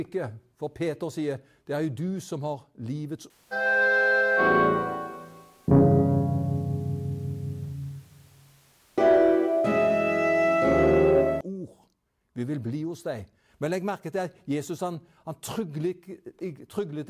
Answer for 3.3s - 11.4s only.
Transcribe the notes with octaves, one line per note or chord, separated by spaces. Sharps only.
G#3 C5 E5 G5
A1 E2 G3 F#4
E2 G2 C#3
E4 F#4 G4 B4 D5
F#2 E3 G#3 D#5 E5
D#2 F3 G#3 C#4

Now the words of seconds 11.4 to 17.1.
ord. Vi vil bli hos deg. Men legg merke til at Jesus han, han tryglet,